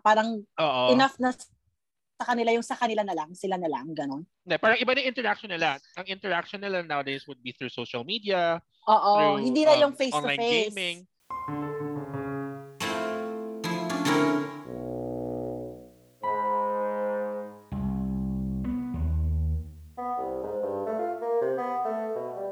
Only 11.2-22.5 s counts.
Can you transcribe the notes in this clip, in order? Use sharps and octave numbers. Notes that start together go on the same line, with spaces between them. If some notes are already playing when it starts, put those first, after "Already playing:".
C6
D3
A4
D3
C#3
C#3
A3 C4 E4 F4
F3 E4
C#4 D4
D3 C4 C#4 E4 A#4
B1
G#2 C5 B5
C2
B3
D#2
B3
C2
G#2
G2
A3
F4
A#3
C3
B3
A3
B2
G3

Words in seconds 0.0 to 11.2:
Parang oo. enough na sa kanila yung sa kanila na lang, sila na lang, ganun. Hindi, parang iba na yung interaction nila. Ang interaction nila nowadays would be through social media, Oo, through hindi na um, yung face to online gaming,